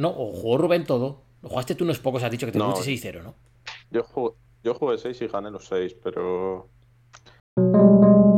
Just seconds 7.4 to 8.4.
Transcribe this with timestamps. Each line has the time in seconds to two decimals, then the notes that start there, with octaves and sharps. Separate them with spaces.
7.57 B2 F#3
7.74 G#3
7.80 B2 G3
8.02 B2 G#3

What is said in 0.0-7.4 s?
No, o jugó Rubén todo. Lo jugaste tú unos pocos, has dicho que te No. fuiste 6-0, ¿no? Yo jugué, yo jugué 6 y gané los 6, pero